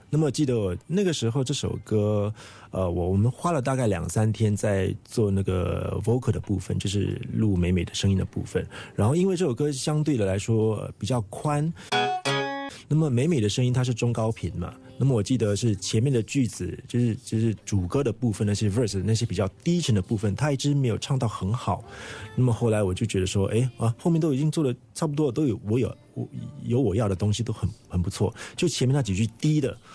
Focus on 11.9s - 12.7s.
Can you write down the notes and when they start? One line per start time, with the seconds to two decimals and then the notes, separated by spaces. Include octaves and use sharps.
11.92 B2 G#3 F#4
12.25 C#3 E3 G#3 C#4